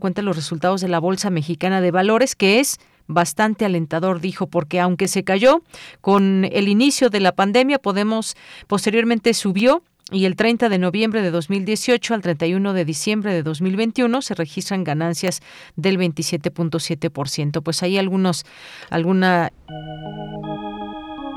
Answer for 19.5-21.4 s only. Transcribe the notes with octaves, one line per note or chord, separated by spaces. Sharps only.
D#3 F#5
G#3
D#4 G#5
D#4
C#4